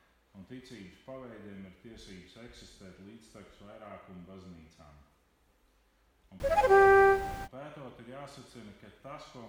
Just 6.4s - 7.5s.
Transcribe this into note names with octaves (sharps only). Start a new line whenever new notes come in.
C#5
E5
G#5
C5
G4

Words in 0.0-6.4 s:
un ticības paveidiem ir tiesības eksistēt līdztekus vairākumu baznīcām. Un